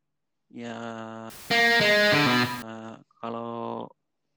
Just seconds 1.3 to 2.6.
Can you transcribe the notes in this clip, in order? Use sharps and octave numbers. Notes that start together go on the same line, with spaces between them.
A#3
G#3
D3
B2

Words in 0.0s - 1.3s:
ya